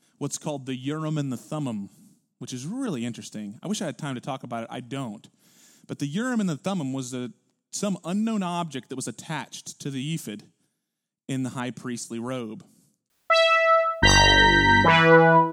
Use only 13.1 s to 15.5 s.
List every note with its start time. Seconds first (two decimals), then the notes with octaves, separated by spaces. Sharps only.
13.30 E5
14.02 G1 A#5 G6 B6
14.84 E3 B4